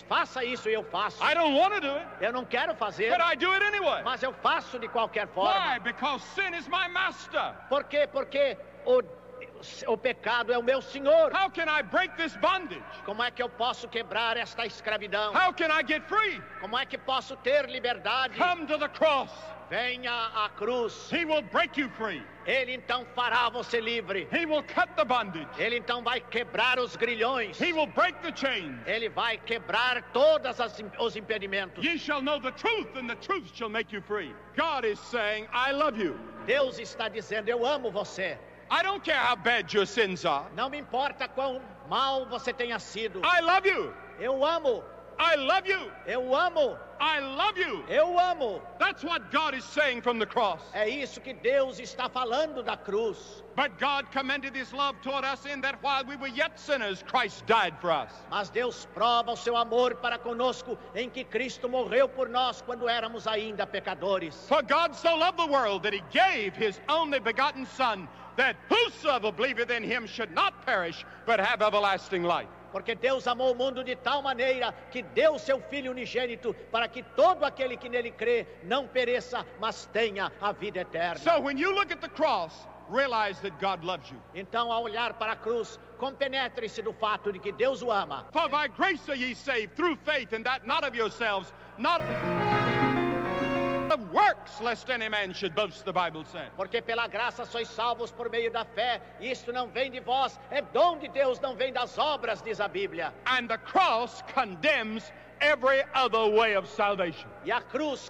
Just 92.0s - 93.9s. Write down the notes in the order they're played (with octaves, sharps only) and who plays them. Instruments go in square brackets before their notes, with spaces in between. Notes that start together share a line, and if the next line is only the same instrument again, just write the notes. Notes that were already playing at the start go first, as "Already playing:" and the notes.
Already playing: [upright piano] C2 F2 [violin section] D#5
[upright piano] A#3
F3
[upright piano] A#2 [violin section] G#4
[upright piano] C2
A#3
C3
F4
C4
[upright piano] F#3 [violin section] C#5
[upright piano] C3
F4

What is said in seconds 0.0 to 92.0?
faça isso e eu faço. I don't want to do it, Eu não quero fazer, but I do it anyway. mas eu faço de qualquer Why? forma. Because sin is my master. Por quê? Porque o, o pecado é o meu senhor. How can I break this bondage? Como é que eu posso quebrar esta escravidão? How can I get free? Como é que posso ter liberdade? Come to the cross. Venha à cruz. He will break you free. Ele então fará você livre. He will cut the bondage. Ele então vai quebrar os grilhões. He will break the chains. Ele vai quebrar todos os impedimentos. Ye shall know the truth, and the truth shall make you free. God is saying, I love you. Deus está dizendo: Eu amo você. I don't care how bad your sins are. Não me importa quão mal você tenha sido. I love you. Eu amo. I love you. Eu amo. I love you. Eu amo. That's what God is saying from the cross. É isso que Deus está falando da cruz. But God commended his love toward us in that while we were yet sinners, Christ died for us. Mas Deus prova o seu amor para conosco em que Cristo morreu por nós quando éramos ainda pecadores. For God so loved the world that he gave his only begotten Son, that whosoever believeth in him should not perish, but have everlasting life. Porque Deus amou o mundo de tal maneira que deu seu Filho unigênito para que todo aquele que nele crê não pereça, mas tenha a vida eterna. So when you look at the cross, realize that God loves you. Então, ao olhar para a cruz, compenetre-se do fato de que Deus o ama. For by grace are ye saved through faith, and that not of yourselves, not